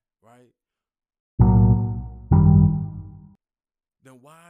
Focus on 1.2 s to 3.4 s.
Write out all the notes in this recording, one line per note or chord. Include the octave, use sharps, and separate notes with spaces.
B1 A2 F#3 A#3
G#1 F#2 D#3 G3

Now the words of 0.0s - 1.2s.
right?